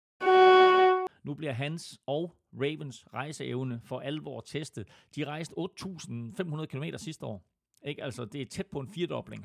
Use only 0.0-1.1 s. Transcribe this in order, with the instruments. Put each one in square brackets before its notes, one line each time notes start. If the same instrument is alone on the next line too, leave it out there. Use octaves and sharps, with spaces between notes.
[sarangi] F#4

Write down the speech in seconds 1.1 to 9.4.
Nu bliver hans og Ravens rejseevne for alvor testet. De rejste 8.500 km sidste år. Ikke? Altså, det er tæt på en firedobling.